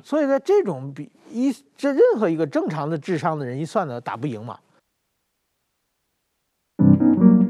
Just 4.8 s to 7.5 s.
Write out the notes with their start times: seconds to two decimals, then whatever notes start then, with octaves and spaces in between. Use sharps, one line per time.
6.79 G2 C3 E3 G3 C4 D4
7.00 B3 C#4 D#4
7.17 F#3 G3 A#3